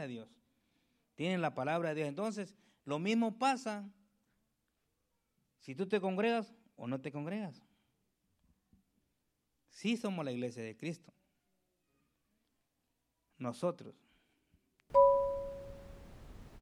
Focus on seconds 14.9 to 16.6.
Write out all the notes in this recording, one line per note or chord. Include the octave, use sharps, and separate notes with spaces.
C#5 B5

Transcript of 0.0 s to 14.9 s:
de Dios. Tienen la palabra de Dios. Entonces, lo mismo pasa si tú te congregas o no te congregas. Sí somos la iglesia de Cristo. Nosotros